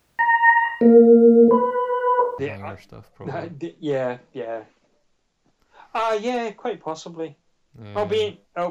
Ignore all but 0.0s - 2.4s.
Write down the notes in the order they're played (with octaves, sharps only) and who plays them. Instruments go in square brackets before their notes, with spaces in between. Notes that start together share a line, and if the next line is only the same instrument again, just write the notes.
[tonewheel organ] A#5
A#3
B4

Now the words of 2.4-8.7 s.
They- hangar I- stuff Uh, probably. d- yeah, yeah. Ah, yeah, quite possibly. It'll be it'll